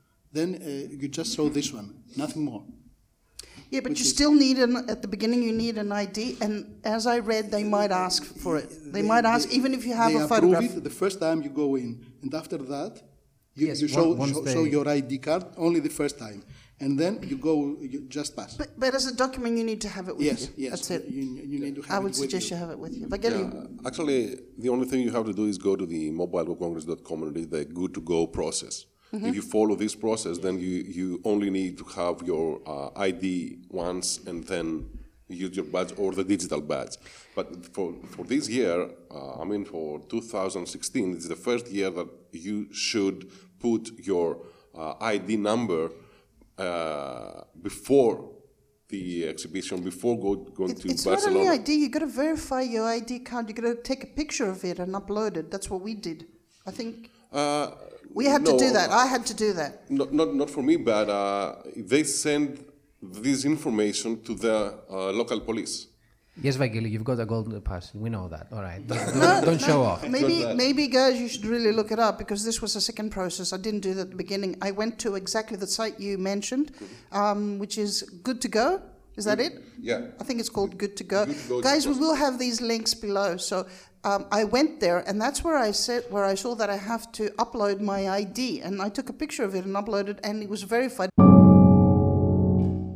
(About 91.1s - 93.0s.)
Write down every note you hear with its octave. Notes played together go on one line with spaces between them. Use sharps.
F#1 B1 G#2 G#3 C#4 D6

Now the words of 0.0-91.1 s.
then uh, you just show this one, nothing more. Yeah, but Which you is- still need an at the beginning. You need an ID, and as I read, they might ask for it. They, might ask even if you have they a approve photograph. it the first time you go in, and after that, you, Yes, you show, once show, they- show your ID card only the first time, and then you go, you just pass. But, but as a document, you need to have it with yes, you. yes, That's it. You, you need to have I would it with suggest you. you. have it with you. But get Yeah, actually, the only thing you have to do is go to the mobilecongress.com and read the good to go process. If you follow this process, then you, you only need to have your uh, ID once and then use your badge or the digital badge. But for, for this year, uh, I mean for 2016, it's the first year that you should put your uh, ID number uh, before the exhibition, before go, going It, to it's not Barcelona. only ID. You got to verify your ID card. You got to take a picture of it and upload it. That's what we did. I think Uh, we had no, to do that. I had to do that. Not, not, not for me, but uh, they send this information to the uh, local police. Yes, Vangeli, you've got a golden pass. We know that. All right. Don't, don't- don't show off. Maybe, maybe, guys, you should really look it up because this was a second process. I didn't do that at the beginning. I went to exactly the site you mentioned, um, which is Good to Go. Is that it? Yeah. I think it's called Good to Go. Good to Go Guys, we will have these links below. So um, I went there, and that's where I said where I saw that I have to upload my ID, and I took a picture of it and uploaded, and it was verified.